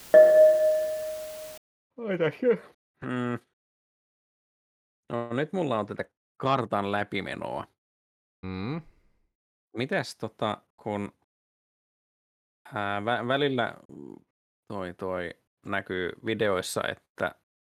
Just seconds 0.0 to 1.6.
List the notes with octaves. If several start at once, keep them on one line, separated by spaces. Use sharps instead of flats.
D#5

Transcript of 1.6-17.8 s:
aina hmm. No nyt mulla on tätä kartan läpimenoa. Mm. Mites tota, kun ää, vä- välillä toi, toi näkyy videoissa, että